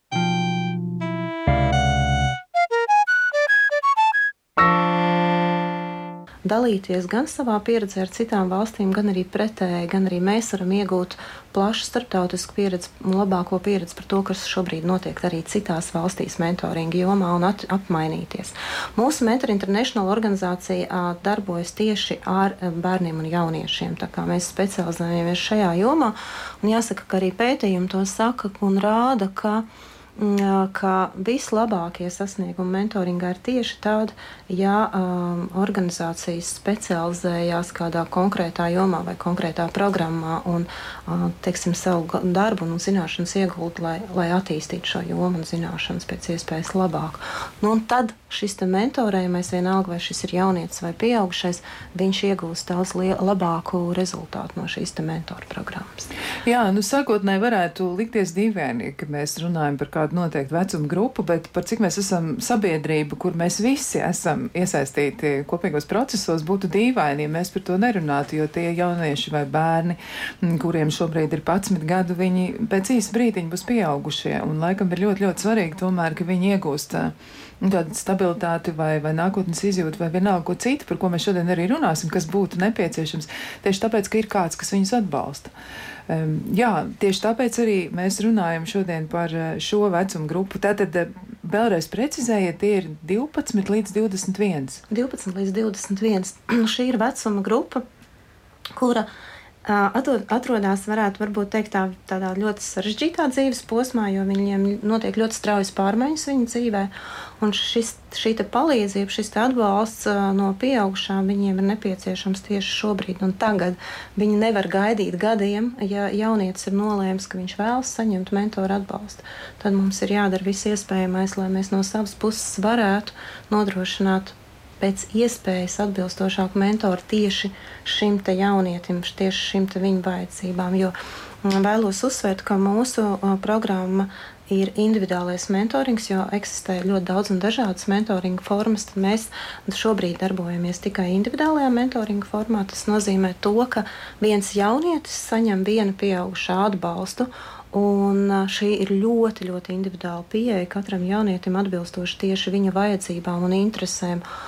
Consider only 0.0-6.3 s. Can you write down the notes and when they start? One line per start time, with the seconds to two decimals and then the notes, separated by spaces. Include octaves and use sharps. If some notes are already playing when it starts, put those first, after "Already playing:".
0.12 B1 F3 G5
1.01 E4
1.47 C#2 C3 D5 F5
1.73 F#5
2.54 F5
2.71 A#4
2.88 G#5
3.07 F#6
3.33 D5
3.48 G#6
3.71 D5
3.83 C#6
3.96 A5
4.13 G#6
4.57 F3 D4 C#6 E6 A#6